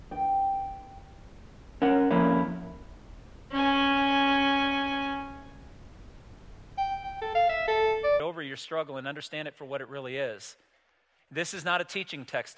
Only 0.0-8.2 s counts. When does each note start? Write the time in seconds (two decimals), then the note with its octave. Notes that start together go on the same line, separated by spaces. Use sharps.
0.11 G5
1.82 C#4 A#4 F#5
2.11 F2 A#3 C#4 E4
3.52 C#4 G#5
6.78 G5
7.03 G5
7.22 A4
7.35 F5
7.49 E5
7.68 A4
8.04 D5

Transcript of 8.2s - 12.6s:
over your struggle and understand it for what it really is. This is not a teaching text